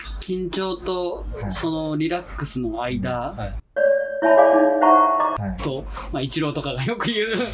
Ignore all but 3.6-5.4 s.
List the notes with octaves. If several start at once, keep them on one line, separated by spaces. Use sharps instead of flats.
C#5 D5
E4 C#5 E5 G#5 A5 B5
G#4 C#5 D5 F5 G#5 D6
D#4 C#5
C5 E5 F#5 A5 A#5 C#6
D#5 A#5 D6